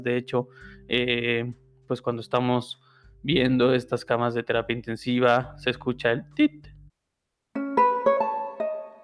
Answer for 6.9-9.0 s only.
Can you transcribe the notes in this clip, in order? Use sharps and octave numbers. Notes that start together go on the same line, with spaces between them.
C#4
B4
C#5
A5
D#5